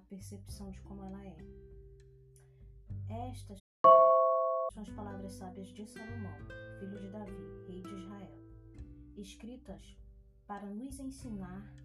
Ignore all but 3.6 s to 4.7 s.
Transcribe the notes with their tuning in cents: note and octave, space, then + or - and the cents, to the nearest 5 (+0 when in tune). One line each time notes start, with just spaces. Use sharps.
C5 +0 E5 +0 C#6 +0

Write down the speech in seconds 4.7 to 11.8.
são as palavras sábias de Salomão, filho de Davi, rei de Israel, escritas para nos ensinar